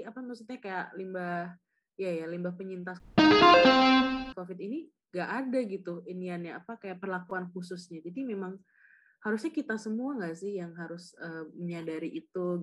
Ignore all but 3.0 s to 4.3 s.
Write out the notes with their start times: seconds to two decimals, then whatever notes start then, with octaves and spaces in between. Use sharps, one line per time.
3.19 D#4
3.31 G#4
3.42 F4
3.54 C5
3.65 C4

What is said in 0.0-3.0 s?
apa maksudnya kayak limbah ya ya limbah penyintas